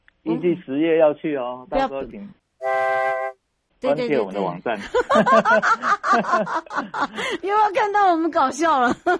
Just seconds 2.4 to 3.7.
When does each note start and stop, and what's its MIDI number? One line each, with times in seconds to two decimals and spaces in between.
2.61 3.27 67
2.61 3.27 72
2.61 3.27 76